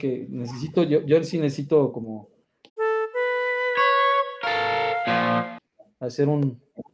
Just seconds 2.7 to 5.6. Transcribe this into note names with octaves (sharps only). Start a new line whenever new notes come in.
A4
B4
C#5
A4 A#4 F5
A#2 F3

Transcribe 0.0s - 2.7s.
Que necesito, yo, yo sí necesito como